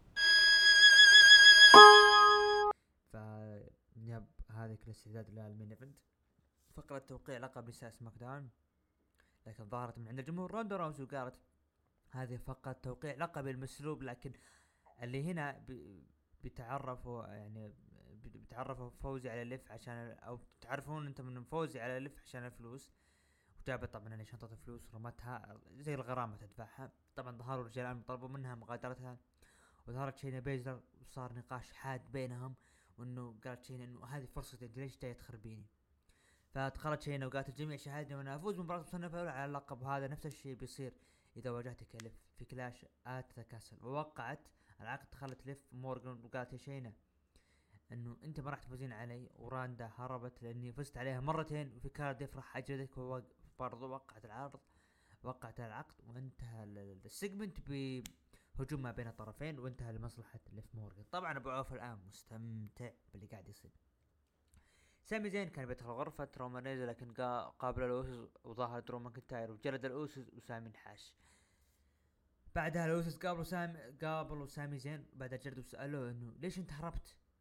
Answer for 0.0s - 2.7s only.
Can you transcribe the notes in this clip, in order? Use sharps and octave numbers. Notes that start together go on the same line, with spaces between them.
G#6
G#4 C6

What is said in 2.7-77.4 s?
ف yep هذه الاستعداد لل main event. فقرة توقيع لقب نساء سماك داون. لكن ظهرت من عند الجمهور روندا راوسي وقالت هذه فقط توقيع لقب المسلوب لكن اللي هنا بيتعرفوا يعني بيتعرفوا فوزي على لف عشان أو تعرفون أنتم من فوزي على لف عشان الفلوس. وجابت طبعا اللي شنطة فلوس رمتها زي الغرامة تدفعها. طبعا ظهروا الرجال طلبوا منها مغادرتها وظهرت شينا بيزلر وصار نقاش حاد بينهم وإنه قالت شينا إنه هذه انت ليش جاي تخربيني فدخلت شينا وقالت الجميع شهادة وأنا أفوز بمباراة مصنفة على اللقب وهذا نفس الشيء بيصير إذا واجهتك لف في كلاش آت كاسل. ووقعت العقد دخلت لف مورجان وقالت يا شينا إنه أنت ما راح تفوزين علي وروندا هربت لأني فزت عليها مرتين وفي كارديف راح أجلدك وبرضه وقعت العرض وقعت العقد وانتهى ال segment بهجوم ما بين الطرفين وانتهى لمصلحة ليف مورجان طبعا أبو عوف الآن مستمتع باللي قاعد يصير سامي زين كان بيدخل غرفة رومان رينز لكن قابل الأوسس وظهر درو ماكنتاير وجلد الأوسس وسامي انحاش بعدها الأوسس قابلوا سامي قابلوا سامي زين بعد جلد وسألوه إنه ليش أنت هربت؟